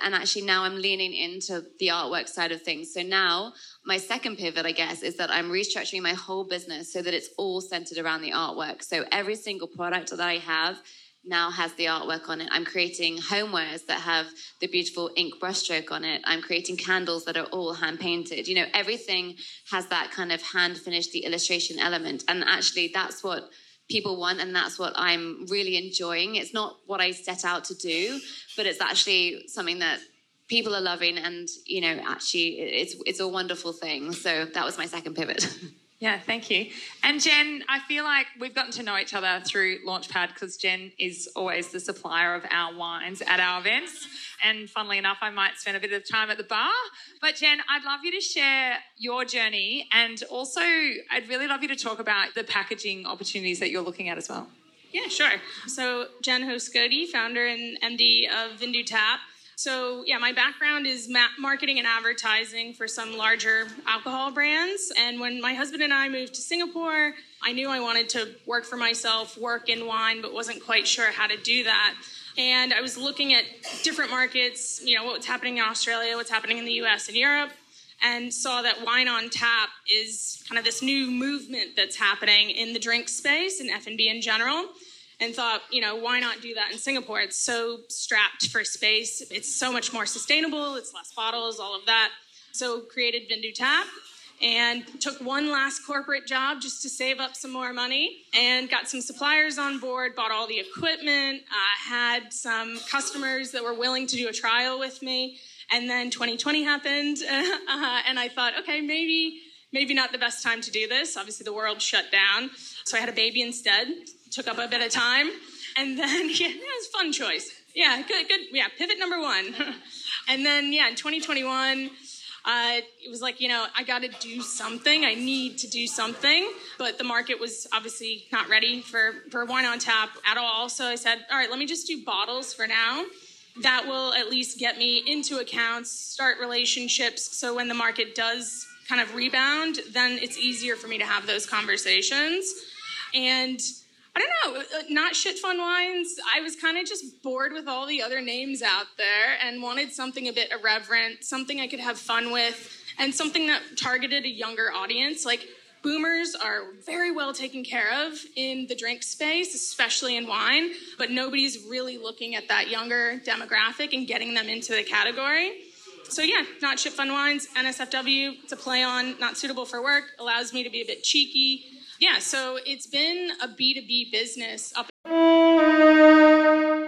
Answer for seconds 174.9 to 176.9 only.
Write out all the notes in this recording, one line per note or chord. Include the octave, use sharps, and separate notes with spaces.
E4
D#4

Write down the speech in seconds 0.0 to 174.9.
And actually now I'm leaning into the artwork side of things. So now my second pivot, I guess, is that I'm restructuring my whole business so that it's all centered around the artwork. So every single product that I have now has the artwork on it. I'm creating homewares that have the beautiful ink brushstroke on it. I'm creating candles that are all hand painted. You know, everything has that kind of hand finished, the illustration element. And actually, that's what people want and that's what I'm really enjoying. It's not what I set out to do, but it's actually something that people are loving and you know actually it's it's a wonderful thing. So that was my second pivot. Yeah, thank you. And Jen, I feel like we've gotten to know each other through Launchpad because Jen is always the supplier of our wines at our events. And funnily enough, I might spend a bit of time at the bar. But Jen, I'd love you to share your journey and also I'd really love you to talk about the packaging opportunities that you're looking at as well. Yeah, sure. So, Jen Hoskote, founder and MD of Vin du Tap. So, yeah, my background is ma- marketing and advertising for some larger alcohol brands. And when my husband and I moved to Singapore, I knew I wanted to work for myself, work in wine, but wasn't quite sure how to do that. And I was looking at different markets, you know, what's happening in Australia, what's happening in the US and Europe, and saw that wine on tap is kind of this new movement that's happening in the drink space and F&B in general and thought, you know, why not do that in Singapore? It's so strapped for space. It's so much more sustainable. It's less bottles, all of that. So created Vin du Tap and took one last corporate job just to save up some more money and got some suppliers on board, bought all the equipment, uh, had some customers that were willing to do a trial with me. And then 2020 happened, uh, and I thought, okay, maybe maybe not the best time to do this. Obviously, the world shut down, so I had a baby instead took up a bit of time. And then, yeah, it was fun choice. Yeah, good, good. Yeah, pivot number one. and then, yeah, in 2021, uh, it was like, you know, I got to do something. I need to do something. But the market was obviously not ready for, for wine on tap at all. So I said, all right, let me just do bottles for now. That will at least get me into accounts, start relationships. So when the market does kind of rebound, then it's easier for me to have those conversations. And I don't know, uh, not shit fun wines. I was kind of just bored with all the other names out there and wanted something a bit irreverent, something I could have fun with, and something that targeted a younger audience. Like boomers are very well taken care of in the drink space, especially in wine, but nobody's really looking at that younger demographic and getting them into the category. So yeah, not shit fun wines, NSFW. It's a play on not suitable for work. Allows me to be a bit cheeky yeah, so it's been a B2B business up